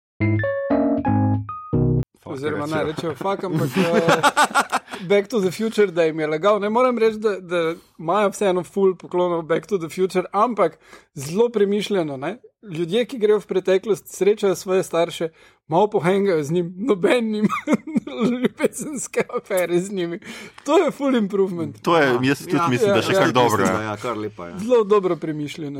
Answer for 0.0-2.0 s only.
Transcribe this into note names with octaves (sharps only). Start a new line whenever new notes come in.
G#2 E4 C7
C#5 A6
A#3 C#4 D4 D#5 E5
G#2 C4 G#5
D#6
A#1 B2 D#3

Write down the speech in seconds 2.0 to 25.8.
oziroma ne rečejo, fak, ampak uh, Back to the Future, da jim je legal. Ne morem reči, da, da imajo vseeno full poklonov Back to the Future, ampak zelo premišljeno. Ne? Ljudje, ki grejo v preteklost, srečajo svoje starše, malo pohengajo z njim, noben nima ljubezenske afere z njimi. To je full improvement. To je, jaz tudi Ja, mislim, ja, da še ja, kar dobro. Mislim, je. da Ja, kar lepa je. Zelo dobro premišljeno.